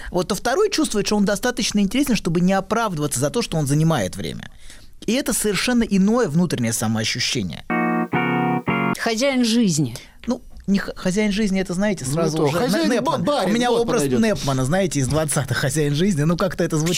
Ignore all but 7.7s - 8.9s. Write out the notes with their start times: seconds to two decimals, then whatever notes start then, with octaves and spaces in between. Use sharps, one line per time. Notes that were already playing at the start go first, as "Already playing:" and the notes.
Already playing: F3 A#3 D#4 F#4
8.13 C#3 F3 B3 F#4 A#4
8.68 C#3 F#3 A#3 F4 A#4